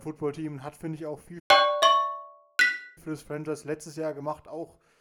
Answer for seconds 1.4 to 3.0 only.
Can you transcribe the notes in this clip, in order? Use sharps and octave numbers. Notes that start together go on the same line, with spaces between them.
D5 G5 C#6 F#6
E5 C#6
F#6 B6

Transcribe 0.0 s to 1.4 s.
Footballteam und hat, finde ich, auch viel